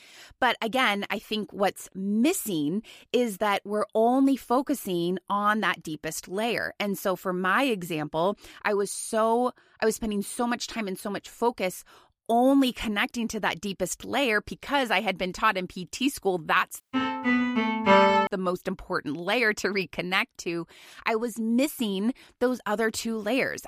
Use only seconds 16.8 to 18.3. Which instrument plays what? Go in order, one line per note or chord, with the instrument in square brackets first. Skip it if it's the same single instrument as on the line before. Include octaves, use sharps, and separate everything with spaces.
[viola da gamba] C4 [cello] A4
[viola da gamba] B3 [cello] B4
[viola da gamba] A3
[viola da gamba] G3 [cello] A4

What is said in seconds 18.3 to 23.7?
the most important layer to reconnect to. I was missing those other two layers.